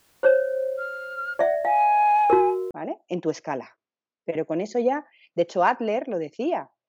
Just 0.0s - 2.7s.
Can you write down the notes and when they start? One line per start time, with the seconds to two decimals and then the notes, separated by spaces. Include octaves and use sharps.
0.23 C5 C#5
0.78 F6
1.39 D5 E5 F#5
1.65 F5 G#5
2.30 F#4 A#4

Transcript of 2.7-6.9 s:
¿vale? En tu escala. Pero con eso ya, de hecho, Adler lo decía.